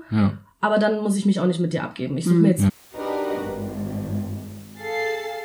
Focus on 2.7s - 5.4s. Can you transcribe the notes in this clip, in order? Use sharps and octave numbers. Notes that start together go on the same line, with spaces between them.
D4 D#4 F#4 G4 A#4 B4
G#1 G2
G#4 A4 F5 A6 C7